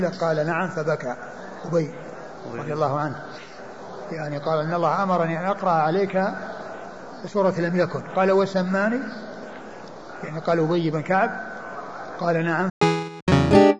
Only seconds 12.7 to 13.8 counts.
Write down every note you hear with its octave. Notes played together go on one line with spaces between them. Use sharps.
E3 G#4
E2 C#3 F#3
G#3 D4 G4